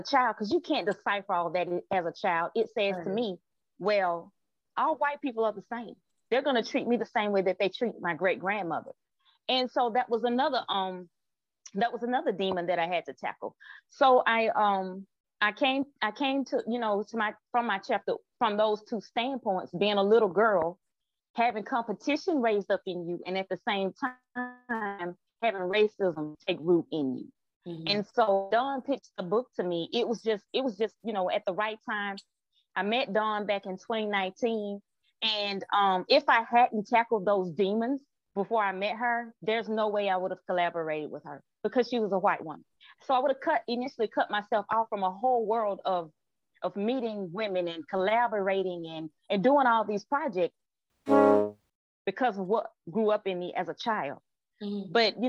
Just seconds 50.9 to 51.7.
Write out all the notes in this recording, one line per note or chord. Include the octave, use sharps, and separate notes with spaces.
G#2 C#4